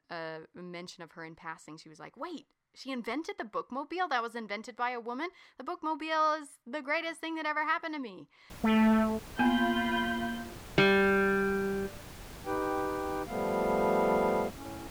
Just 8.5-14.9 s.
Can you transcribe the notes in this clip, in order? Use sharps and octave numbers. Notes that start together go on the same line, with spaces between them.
A3
A#3 B3 F4 G#5 B5 G6
G3
D#4 G4 B4 G5
F3 G3 A3 B3 F5
A2 C#4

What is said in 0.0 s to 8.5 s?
a mention of her in passing. She was like, wait, she invented the bookmobile that was invented by a woman. The bookmobile is the greatest thing that ever happened to me.